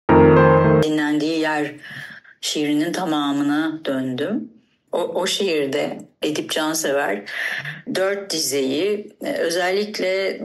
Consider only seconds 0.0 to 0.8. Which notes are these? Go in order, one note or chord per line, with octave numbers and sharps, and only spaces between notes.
F2 D#3 A3 A#4
C5
D#3 A3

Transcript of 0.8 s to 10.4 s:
Dinlendiği Yer şiirinin tamamına döndüm. O, o şiirde Edip Cansever dört dizeyi e, özellikle